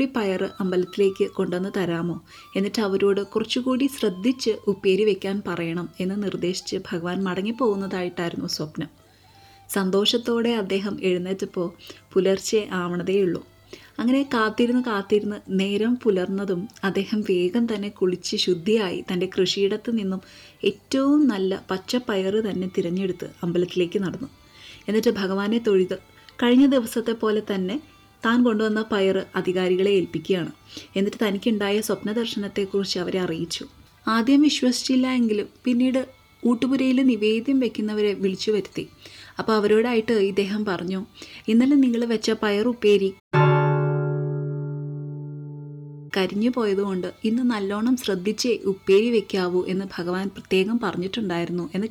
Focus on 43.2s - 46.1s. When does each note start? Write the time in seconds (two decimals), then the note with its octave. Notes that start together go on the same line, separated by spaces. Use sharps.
43.33 D3 F#4 G#4 A5 C6 F6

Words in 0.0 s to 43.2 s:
പയർ അമ്പലത്തിലേക്ക് കൊണ്ടുവന്ന് തരാമോ? എന്നിട്ട് അവരോട് കുറച്ചുകൂടി ശ്രദ്ധിച്ച് ഉപ്പേരി വെക്കാൻ പറയണം എന്ന് നിർദ്ദേശിച്ച് ഭഗവാൻ മടങ്ങിപ്പോകുന്നതായിട്ടായിരുന്നു സ്വപ്നം. സന്തോഷത്തോടെ അദ്ദേഹം എഴുന്നേറ്റപ്പോൾ പുലർച്ചെ ആവണതേയുള്ളൂ. അങ്ങനെ കാത്തിരുന്ന് കാത്തിരുന്ന് നേരം പുലർന്നതും അദ്ദേഹം വേഗം തന്നെ കുളിച്ച് ശുദ്ധിയായി തന്റെ കൃഷിയിടത്ത് നിന്നും ഏറ്റവും നല്ല പച്ചപ്പയറ് തന്നെ തിരഞ്ഞെടുത്ത് അമ്പലത്തിലേക്ക് നടന്നു. എന്നിട്ട് ഭഗവാനെ തൊഴുത് കഴിഞ്ഞ ദിവസത്തെ പോലെ തന്നെ താൻ കൊണ്ടുവന്ന പയർ അധികാരികളെ ഏൽപ്പിക്കുകയാണ്. എന്നിട്ട് തനിക്കുണ്ടായ സ്വപ്ന ദർശനത്തെക്കുറിച്ച് അവരെ അറിയിച്ചു. ആദ്യം വിശ്വസിച്ചില്ല എങ്കിലും പിന്നീട് ഊട്ടുപുരയിൽ നിവേദ്യം വെക്കുന്നവരെ വിളിച്ചു വരുത്തി. അപ്പോൾ അവരോടായിട്ട് ഇദ്ദേഹം പറഞ്ഞു ഇന്നലെ നിങ്ങൾ വെച്ച പയർ ഉപ്പേരി